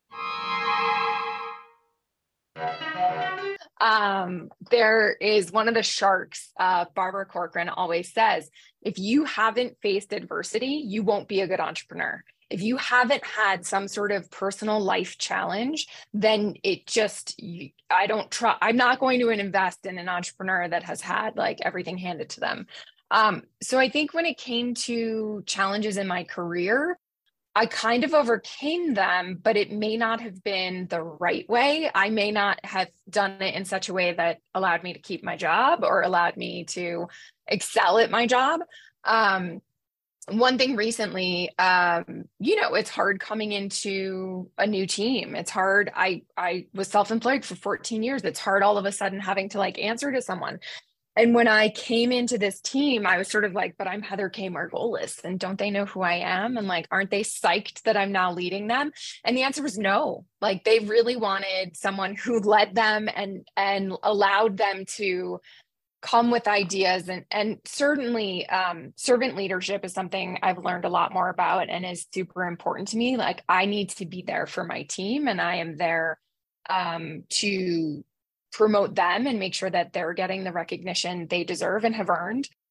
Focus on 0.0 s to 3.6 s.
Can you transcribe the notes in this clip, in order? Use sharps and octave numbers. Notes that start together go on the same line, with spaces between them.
A#4 G#5 C6 C#6 D#6 E6
D#2
E5
D#4
F3
D#2
F#4
G4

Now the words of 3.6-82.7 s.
Um, there is one of the sharks uh, barbara corcoran always says if you haven't faced adversity you won't be a good entrepreneur if you haven't had some sort of personal life challenge then it just i don't try i'm not going to invest in an entrepreneur that has had like everything handed to them um, so i think when it came to challenges in my career I kind of overcame them, but it may not have been the right way. I may not have done it in such a way that allowed me to keep my job or allowed me to excel at my job. Um, one thing recently um you know it's hard coming into a new team. It's hard. I i was self-employed for 14 years. It's hard all of a sudden having to like answer to someone. And when i came into this team i was sort of like but i'm heather k. Margolis and don't they know who i am? And like aren't they psyched that i'm now leading them? And the answer was no. Like they really wanted someone who led them and and allowed them to come with ideas and and certainly um, servant leadership is something I've learned a lot more about and is super important to me. Like I need to be there for my team and I am there um, to promote them and make sure that they're getting the recognition they deserve and have earned.